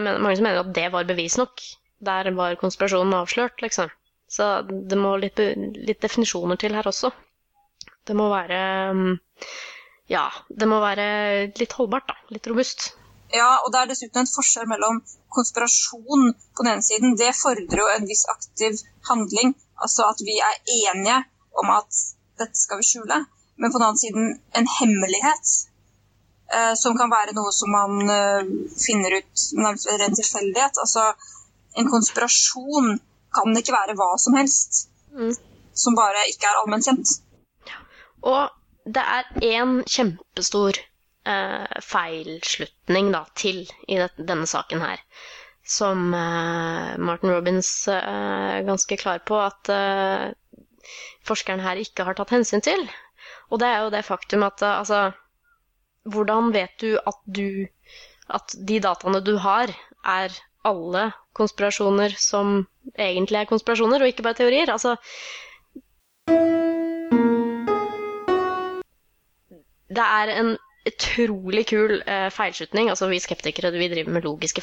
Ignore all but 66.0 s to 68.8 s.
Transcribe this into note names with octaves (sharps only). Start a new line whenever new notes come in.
E4
A#3
G#4
F#4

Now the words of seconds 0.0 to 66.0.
er mange som mener at det var bevis nok. Der var konspirasjonen avslørt, liksom. Så det må litt, litt definisjoner til her også. Det må være mm, Ja, det må være litt holdbart, da. Litt robust. Ja, og det er dessuten en forskjell mellom konspirasjon på den ene siden. Det fordrer jo en viss aktiv handling. Altså at vi er enige om at dette skal vi skjule. Men på den andre siden en hemmelighet. Eh, som kan være noe som man eh, finner ut nærmest ved ren tilfeldighet. Altså en konspirasjon kan ikke være hva som helst. Mm. Som bare ikke er allment kjent. Og det er én kjempestor eh, feilslutning da, til i det, denne saken her, som eh, Martin Robins eh, er ganske klar på at eh, forskeren her ikke har tatt hensyn til. Og det er jo det faktum at eh, altså Hvordan vet du at du At de dataene du har, er alle konspirasjoner som egentlig er konspirasjoner, og ikke bare teorier? Altså